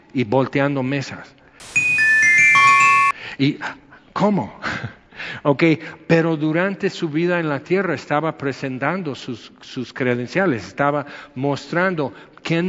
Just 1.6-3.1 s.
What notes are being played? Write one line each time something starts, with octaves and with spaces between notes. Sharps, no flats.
D#7
A6
C7
D7
C#6
D#7
E7